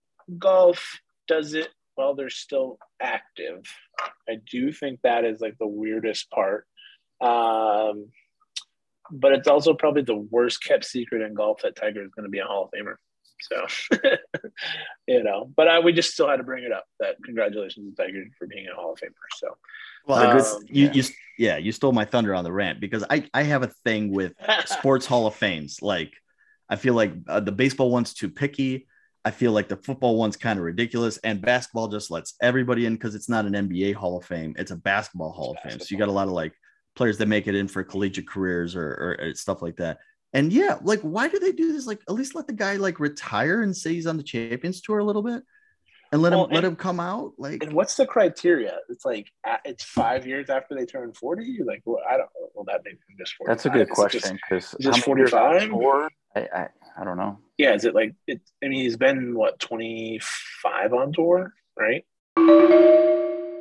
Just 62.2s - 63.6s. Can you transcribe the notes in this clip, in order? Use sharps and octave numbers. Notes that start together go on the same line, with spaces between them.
E4
D5
F4
D#5